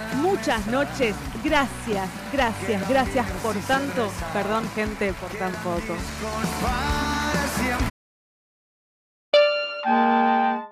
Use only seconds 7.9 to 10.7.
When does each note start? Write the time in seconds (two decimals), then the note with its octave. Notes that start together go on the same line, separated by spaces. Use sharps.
9.34 D5 F6
9.85 G#3 A#3 G5 A5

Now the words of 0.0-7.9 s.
muchas noches, gracias, gracias, gracias por tanto. Perdón, gente, por tan poco.